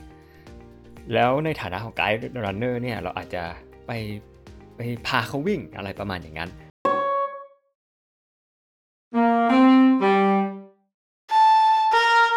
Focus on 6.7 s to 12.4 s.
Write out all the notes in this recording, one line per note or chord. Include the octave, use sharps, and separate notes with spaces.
C#5
A#3
C4
G3
A5
A#4